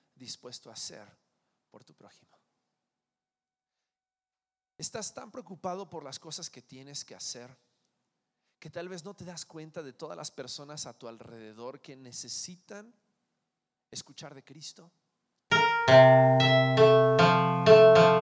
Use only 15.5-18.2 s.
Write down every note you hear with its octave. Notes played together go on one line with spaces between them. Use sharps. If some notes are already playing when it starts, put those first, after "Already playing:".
A#4
C3
E5
A3
F3
A3
F3